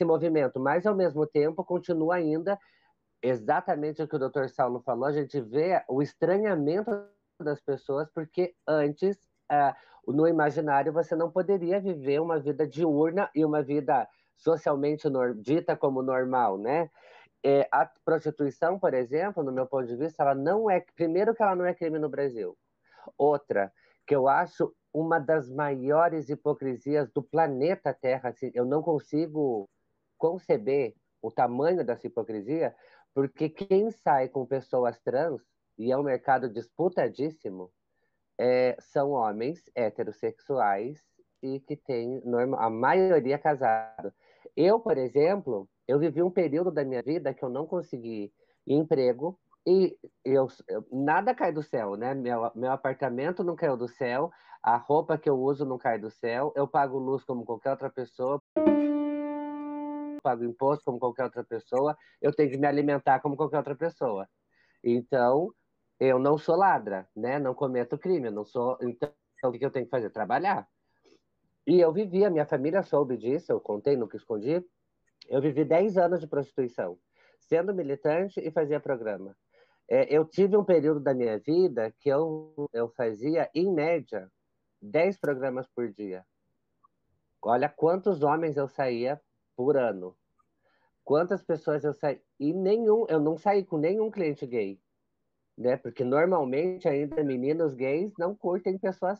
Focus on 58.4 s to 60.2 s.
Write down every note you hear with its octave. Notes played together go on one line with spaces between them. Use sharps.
D#4
D4